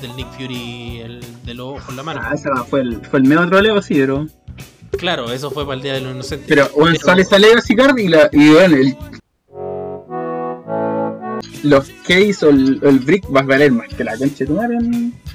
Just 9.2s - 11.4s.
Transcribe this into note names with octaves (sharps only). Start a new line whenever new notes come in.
F#2 C#3 F#3
E3 B3 F#4
A2 E3 A3 C#4
B2 A3 F#4